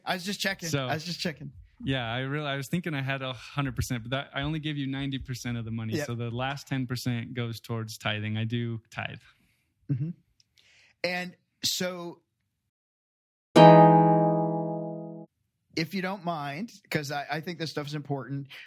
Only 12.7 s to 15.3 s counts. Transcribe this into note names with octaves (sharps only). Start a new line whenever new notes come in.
E3 G#3 D#4 G5